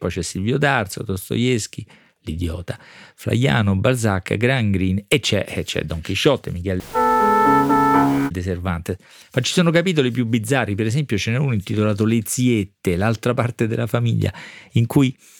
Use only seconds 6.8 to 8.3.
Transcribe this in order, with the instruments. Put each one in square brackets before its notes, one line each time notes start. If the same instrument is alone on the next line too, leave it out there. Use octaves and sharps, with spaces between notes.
[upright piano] B3 [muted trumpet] A4
[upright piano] G#3
C#3
[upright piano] C#3 [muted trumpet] A4
[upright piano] C#2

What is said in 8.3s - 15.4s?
de Cervantes. Ma ci sono capitoli più bizzarri, per esempio ce n'è uno intitolato Le ziette, l'altra parte della famiglia, in cui